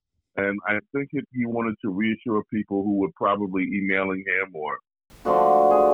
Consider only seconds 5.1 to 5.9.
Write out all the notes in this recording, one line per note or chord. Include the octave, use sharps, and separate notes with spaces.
D3 F3 A3 D4 F#4
G#4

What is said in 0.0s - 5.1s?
And I think it, he wanted to reassure people who were probably emailing him, or